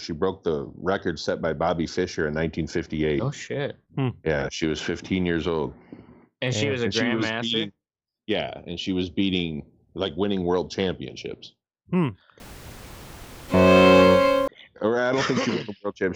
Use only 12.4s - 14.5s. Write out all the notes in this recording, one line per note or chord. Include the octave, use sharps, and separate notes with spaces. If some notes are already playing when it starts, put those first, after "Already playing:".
F#2 C#4 C5